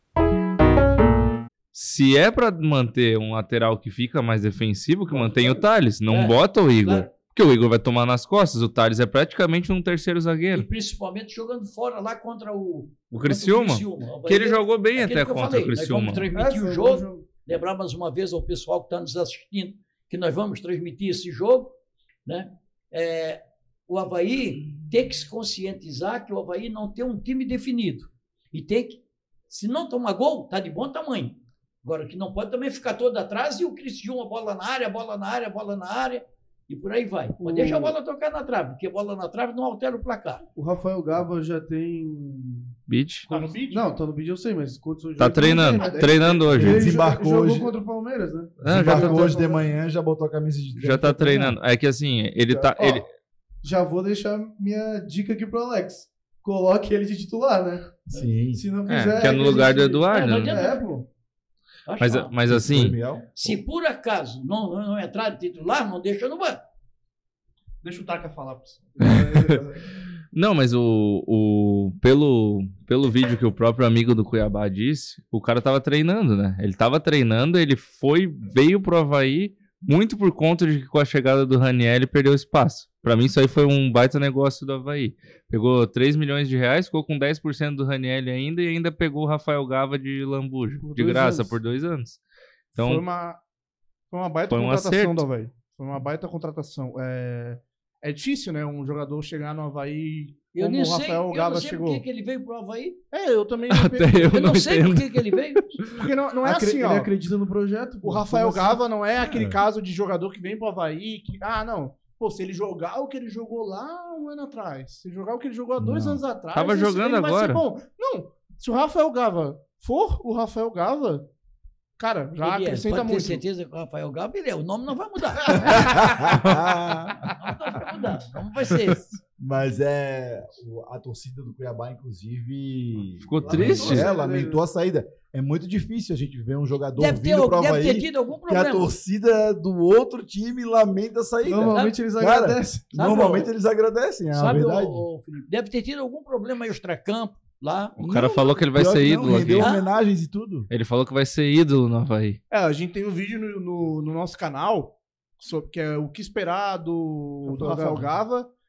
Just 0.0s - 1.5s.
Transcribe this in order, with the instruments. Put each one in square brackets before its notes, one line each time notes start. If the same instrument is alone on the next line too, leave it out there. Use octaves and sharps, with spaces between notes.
[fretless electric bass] E1 [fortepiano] E4 G#4
[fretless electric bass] F#3
[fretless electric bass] B1 G2 [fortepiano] D#3 B3 F#4
[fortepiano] C#4
A#2 A3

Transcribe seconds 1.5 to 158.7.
se é pra manter um lateral que fica mais defensivo, que mantém o Thales. Não É, bota o Igor. claro. Porque o Igor vai tomar nas costas. O Thales é praticamente um terceiro E zagueiro. principalmente jogando fora lá contra o, O Criciúma. contra o Criciúma. Que ele jogou bem até que contra falei, o Nós Criciúma. vamos transmitir É, o um bom jogo. Lembrar mais uma vez ao pessoal que está nos assistindo que nós vamos transmitir esse jogo. Né? É, o Havaí tem que se conscientizar que o Havaí não tem um time definido. E tem que, se não tomar gol, está de bom tamanho. Agora, que não pode também ficar todo atrás e o Criciúma, bola na área, bola na área, bola na área, e por aí vai. Mas O- deixa a bola tocar na trave, porque bola na trave não altera o placar. O Rafael Gava já tem. Beat. Tá no vídeo? Não, tá no vídeo eu sei, mas condições Tá treinando. tem, né? Treinando hoje. Ele Desembarcou jo- jogou hoje. contra o Palmeiras, né? Ah, já, Embarcou tá- hoje de manhã, já botou a camisa de já tá treinando. É que assim, ele tá. Ó, Ele, Já vou deixar minha dica aqui pro Alex. Coloque ele de titular, né? Sim. Se não é, quiser. que é no lugar do gente- Eduardo. É, não né? É, pô. Mas, mas assim? Se por acaso não, não entrar de titular, não deixa no banco. Deixa o Taka falar pra você. Não, mas o, o pelo, pelo vídeo que o próprio amigo do Cuiabá disse, o cara tava treinando, né? Ele tava treinando, ele foi, veio pro Havaí muito por conta de que com a chegada do Raniel ele perdeu espaço. Pra mim isso aí foi um baita negócio do Havaí. Pegou 3 milhões de reais, ficou com 10% do Raniel ainda e ainda pegou o Rafael Gava de Lambujo, Por de graça, anos. por dois anos. foi, Então, uma, foi uma baita foi um contratação acerto. do Havaí. Foi uma baita contratação. É, é difícil, né? Um jogador chegar no Havaí Eu como nem o sei, Rafael eu não Gava sei chegou. por que que ele veio pro Havaí. É, eu também. até eu, Eu não, não sei por que que ele veio. Porque não, não é Acre- assim, Ele ó. acredita no projeto. O. Rafael assim? Gava não é aquele É. caso de jogador que vem pro Havaí que. Ah, não. Pô, se ele jogar o que ele jogou lá um ano atrás, se jogar o que ele jogou há dois Não. anos atrás. Tava esse- jogando ele vai ser agora. bom. Não, se o Rafael Gava for o Rafael Gava, cara, já Ele é, acrescenta pode ter muito. certeza que o Rafael Gava, ele é. O nome não vai mudar. O nome não vai mudar. O nome vai ser esse. Mas é. o- A torcida do Cuiabá, inclusive. Ficou triste? É, lamentou a saída. É muito difícil a gente ver um jogador Deve ter, vindo pro deve ter Havaí tido algum que a problema. torcida do outro time lamenta a saída. Normalmente eles Cara, agradecem. Normalmente ô- eles agradecem, é a Sabe, verdade. Felipe, deve ter tido algum problema extra-campo lá. O cara falou que ele vai ser que não, ídolo aqui. homenagens e tudo. Ele falou que vai ser ídolo no Havaí. É, a gente tem um vídeo no, no- no nosso canal sobre, que é o que esperar do, do Rafael Rafael Gava,